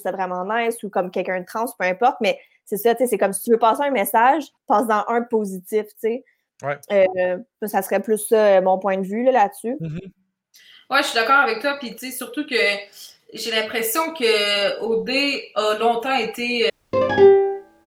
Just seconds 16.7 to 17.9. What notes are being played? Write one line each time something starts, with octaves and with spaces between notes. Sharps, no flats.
C5
D5
G#5
G4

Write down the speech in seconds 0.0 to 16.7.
ça vraiment nice, ou comme quelqu'un de trans, peu importe, mais c'est ça, tu sais, c'est comme si tu veux passer un message, passe dans un positif, tu sais. Ouais. Euh, ça serait plus ça, mon point de vue là, dessus mm-hmm. Ouais, je suis d'accord avec toi, puis tu sais, surtout que j'ai l'impression que OD a longtemps été